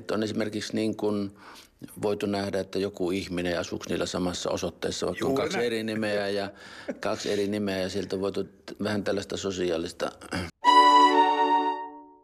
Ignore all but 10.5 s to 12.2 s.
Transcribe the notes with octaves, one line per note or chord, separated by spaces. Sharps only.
D4 F#4 A4 B5
A#5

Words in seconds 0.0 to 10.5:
Että on esimerkiksi niin kuin voitu nähdä, että joku ihminen asuuko niillä samassa osoitteessa, vaikka on kaksi eri nimeä ja kaksi eri nimeä ja sieltä on voitu vähän tällaista sosiaalista